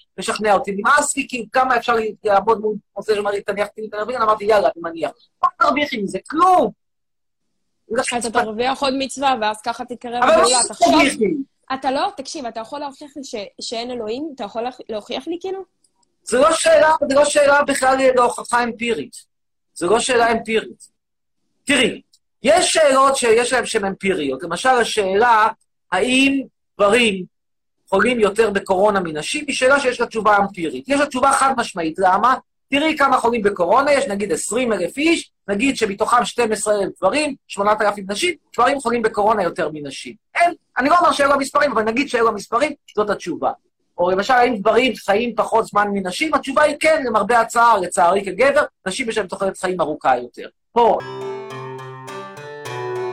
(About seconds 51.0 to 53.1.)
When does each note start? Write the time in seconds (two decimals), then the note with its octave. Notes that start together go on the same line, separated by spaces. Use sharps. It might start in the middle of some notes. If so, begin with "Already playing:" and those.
Already playing: C3 G3 E4
51.21 A3
51.50 C3
51.79 C3
52.08 G3 D4
52.37 D3
52.65 B2 F#4
52.96 A3